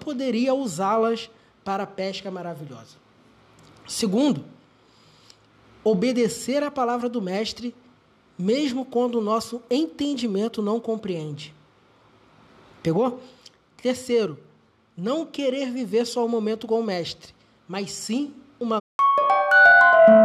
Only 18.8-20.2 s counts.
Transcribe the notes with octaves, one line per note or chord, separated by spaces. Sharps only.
C#6
D5
G5
F#6
F5
C6
E5
A3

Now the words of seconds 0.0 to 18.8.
poderia usá-las para a pesca maravilhosa. Segundo, obedecer à palavra do Mestre, mesmo quando o nosso entendimento não compreende. Pegou? Terceiro, não querer viver só o momento com o Mestre, mas sim uma